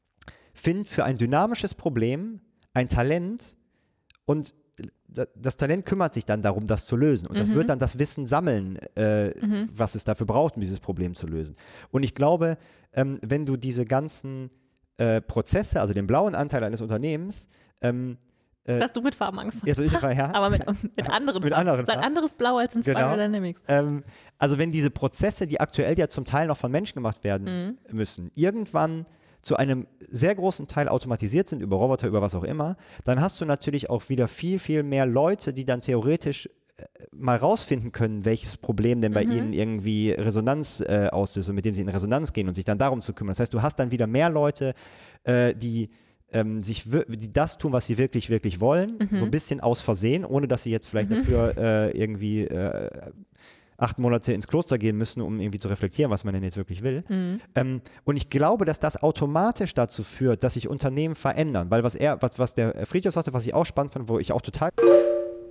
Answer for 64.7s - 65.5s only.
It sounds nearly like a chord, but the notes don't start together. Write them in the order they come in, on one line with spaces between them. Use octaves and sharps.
A#4 F4 C#5 D5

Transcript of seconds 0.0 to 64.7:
find für ein dynamisches Problem ein Talent und das Talent kümmert sich dann darum, das zu lösen. Und das mhm. wird dann das Wissen sammeln, äh, mhm. was es dafür braucht, um dieses Problem zu lösen. Und ich glaube, ähm, wenn du diese ganzen äh, Prozesse, also den blauen Anteil eines Unternehmens, ähm, äh, hast du mit Farben angefangen. Jetzt ich ja. Aber mit, mit anderen mit Farben. Anderen Farben. Ein anderes Blau als in Spiral genau. Dynamics. Ähm, also wenn diese Prozesse, die aktuell ja zum Teil noch von Menschen gemacht werden mhm. müssen, irgendwann zu einem sehr großen Teil automatisiert sind, über Roboter, über was auch immer, dann hast du natürlich auch wieder viel, viel mehr Leute, die dann theoretisch äh, mal rausfinden können, welches Problem denn bei mhm. ihnen irgendwie Resonanz äh, auslöst und mit dem sie in Resonanz gehen und sich dann darum zu kümmern. Das heißt, du hast dann wieder mehr Leute, äh, die ähm, sich die das tun, was sie wirklich, wirklich wollen, mhm. so ein bisschen aus Versehen, ohne dass sie jetzt vielleicht mhm. dafür äh, irgendwie äh, acht Monate ins Kloster gehen müssen, um irgendwie zu reflektieren, was man denn jetzt wirklich will. Mhm. Ähm, und ich glaube, dass das automatisch dazu führt, dass sich Unternehmen verändern, weil was er, was, was der Friedhof sagte, was ich auch spannend fand, wo ich auch total